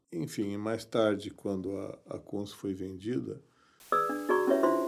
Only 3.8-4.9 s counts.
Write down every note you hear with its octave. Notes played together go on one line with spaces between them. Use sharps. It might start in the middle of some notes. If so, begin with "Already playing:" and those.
G#4 B4 D5 D#6 E6
D4
D#4 F#4 G#4 D5 A#5 C#6
C#4 E4 G4 B4 C#5 E5
D4 E4 F4 C5 E5 C6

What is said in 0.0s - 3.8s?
Enfim, mais tarde, quando a, a Consul foi vendida